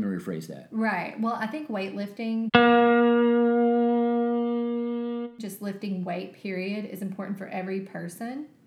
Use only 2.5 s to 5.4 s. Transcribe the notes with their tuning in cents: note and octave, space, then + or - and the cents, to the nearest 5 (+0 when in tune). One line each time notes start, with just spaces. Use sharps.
A#3 +30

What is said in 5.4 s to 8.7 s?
just lifting weight, period, is important for every person